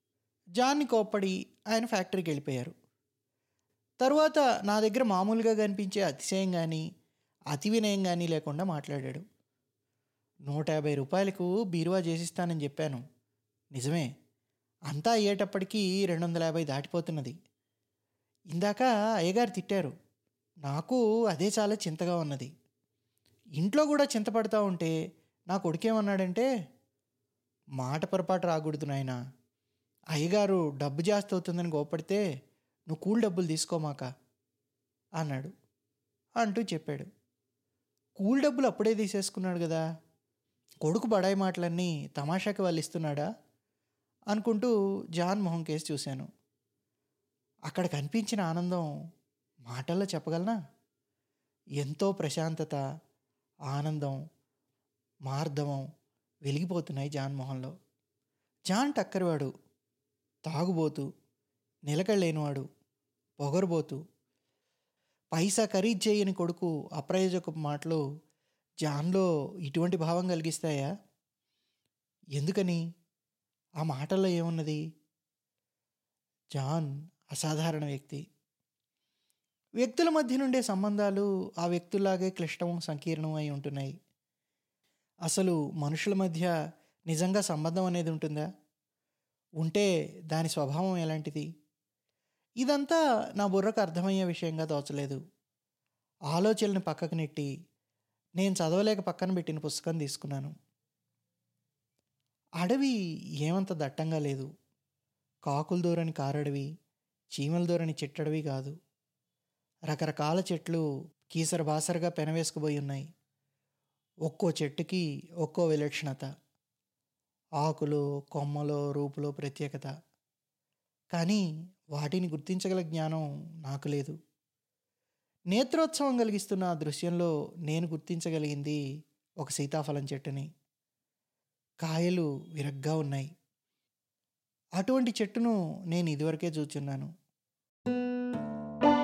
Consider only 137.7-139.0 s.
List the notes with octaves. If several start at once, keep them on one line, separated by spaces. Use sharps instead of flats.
B3
D2
B3 D4 A5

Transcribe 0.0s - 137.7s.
జాన్ని కోప్పడి ఆయన ఫ్యాక్టరీకి వెళ్ళిపోయారు. తరువాత నా దగ్గర మామూలుగా కనిపించే అతిశయం కానీ అతి వినయం కానీ లేకుండా మాట్లాడాడు. నూట యాభై రూపాయలకు బీరువా చేసిస్తానని చెప్పాను. నిజమే అంతా అయ్యేటప్పటికీ రెండు వందల యాభై దాటిపోతున్నది. ఇందాక అయ్యగారు తిట్టారు నాకు అదే చాలా చింతగా ఉన్నది. ఇంట్లో కూడా చింతపడతా ఉంటే నా కొడుకేమన్నాడంటే మాట పొరపాటు రాకూడదు నాయన. అయ్యగారు డబ్బు జాస్తి అవుతుందని గోపడితే నువ్వు కూల్ డబ్బులు తీసుకోమాక అన్నాడు. అంటూ చెప్పాడు. కూల్ డబ్బులు అప్పుడే తీసేసుకున్నాడు కదా. కొడుకు బడాయి మాటలన్నీ తమాషాకి వాళ్ళు ఇస్తున్నాడా? అనుకుంటూ జాన్ మొహం కేసు చూశాను. అక్కడ కనిపించిన ఆనందం మాటల్లో చెప్పగలనా? ఎంతో ప్రశాంతత ఆనందం మార్ధవం వెలిగిపోతున్నాయి జాన్ మొహంలో. జాన్ టక్కరివాడు తాగుబోతు నిలకడలేనివాడు పొగరుబోతు పైసా ఖరీదు చేయని కొడుకు అప్రయోజక మాటలు జాన్లో ఇటువంటి భావం కలిగిస్తాయా? ఎందుకని? ఆ మాటల్లో ఏమున్నది? జాన్ అసాధారణ వ్యక్తి. వ్యక్తుల మధ్య నుండే సంబంధాలు ఆ వ్యక్తుల్లాగే క్లిష్టం సంకీర్ణం అయి ఉంటున్నాయి. అసలు మనుషుల మధ్య నిజంగా సంబంధం అనేది ఉంటుందా? ఉంటే దాని స్వభావం ఎలాంటిది? ఇదంతా నా బుర్రకు అర్థమయ్యే విషయంగా దోచలేదు ఆలోచనలను పక్కకు నెట్టి నేను చదవలేక పక్కన పెట్టిన పుస్తకం తీసుకున్నాను. అడవి ఏమంత దట్టంగా లేదు. కాకులు దూరని కారడవి చీమల దూరని చెట్టడవి కాదు. రకరకాల చెట్లు కీసర బాసరగా పెనవేసుకుపోయి ఉన్నాయి ఒక్కో చెట్టుకి ఒక్కో విలక్షణత. ఆకులు కొమ్మలో రూపులో ప్రత్యేకత. కానీ వాటిని గుర్తించగల జ్ఞానం నాకు లేదు. నేత్రోత్సవం కలిగిస్తున్న ఆ దృశ్యంలో నేను గుర్తించగలిగింది ఒక సీతాఫలం చెట్టుని. కాయలు విరగ్గా ఉన్నాయి. అటువంటి చెట్టును నేను ఇదివరకే చూచున్నాను.